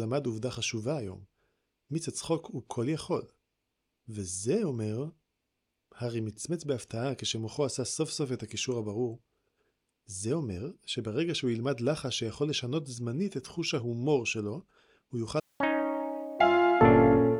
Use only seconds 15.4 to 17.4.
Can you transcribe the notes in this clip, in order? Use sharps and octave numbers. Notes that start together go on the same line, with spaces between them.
C#4 D#4
F4 E5 F5 G#5
G1 A#2 C#4 D4 A4